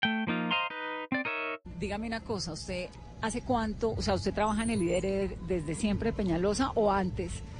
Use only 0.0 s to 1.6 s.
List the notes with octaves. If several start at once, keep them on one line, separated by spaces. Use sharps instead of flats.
A3 G5
F3 A#3 D#4 F4
C5 D#5 F5 A#5 C6
D#4 B4
C4 D5
D#4 A#4 C#5 E5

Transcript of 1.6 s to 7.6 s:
Dígame una cosa, ¿usted hace cuánto, o sea, usted trabaja en el IDRD desde siempre Peñalosa o antes?